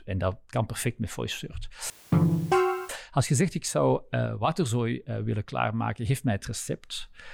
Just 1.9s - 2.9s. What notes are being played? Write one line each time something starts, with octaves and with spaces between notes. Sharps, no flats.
G2 A#2 D3 E3 F3
F#4 G5 C6 C#6 E6 F6